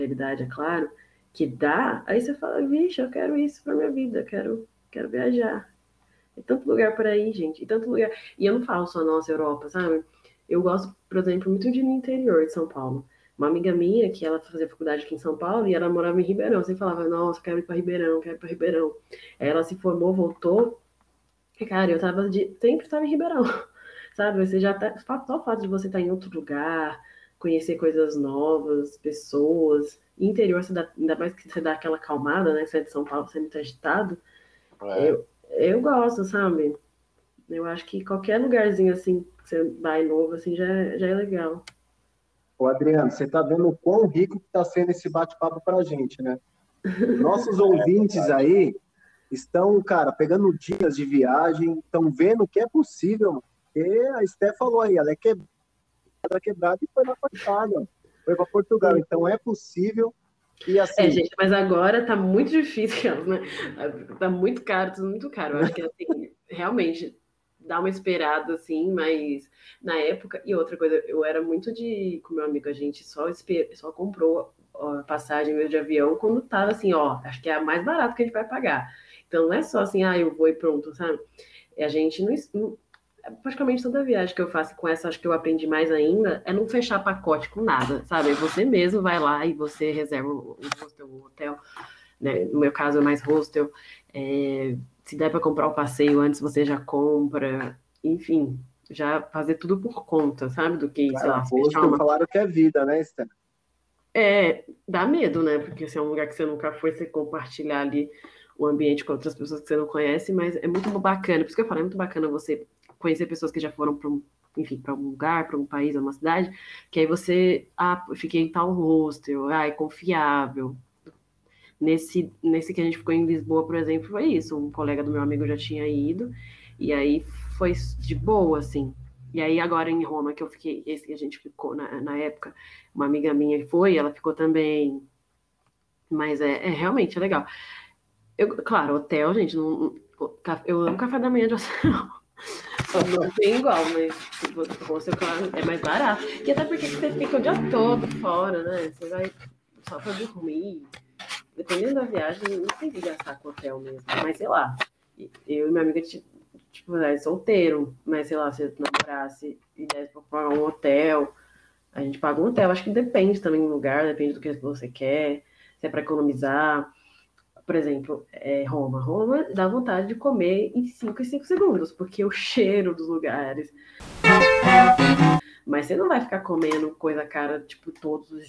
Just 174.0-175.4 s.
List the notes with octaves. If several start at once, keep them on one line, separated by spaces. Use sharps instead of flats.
F#3 G#3 A4
A4 C5
A#2 F#3 B3
C3 E3 B4
F#2 D#3